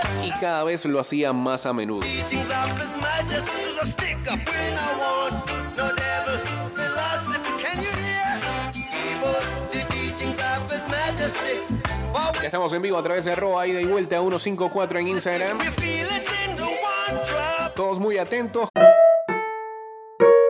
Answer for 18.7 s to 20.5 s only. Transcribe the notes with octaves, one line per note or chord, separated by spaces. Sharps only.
D#5 E5
A4
A#4 C#5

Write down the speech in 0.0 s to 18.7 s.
y cada vez lo hacía más a menudo. Ya estamos en vivo a través de arroba ida y vuelta 154 en Instagram. Todos muy atentos.